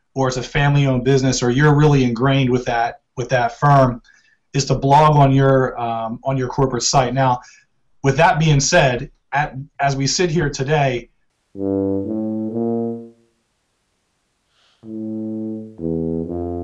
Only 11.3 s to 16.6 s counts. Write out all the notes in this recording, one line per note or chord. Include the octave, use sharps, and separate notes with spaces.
G2
A2
A#2
A2
E2
F2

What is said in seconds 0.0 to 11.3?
or it's a family-owned business or you're really ingrained with that with that firm, is to blog on your um, on your corporate site. Now, with that being said, at, as we sit here today,